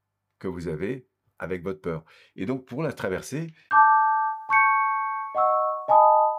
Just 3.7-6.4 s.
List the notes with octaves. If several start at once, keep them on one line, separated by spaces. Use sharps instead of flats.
A5 D6 G6
A5 C#6 G6 C#7
D#5 F#5 C#6 E6
D#5 G#5 A5 B5 D#6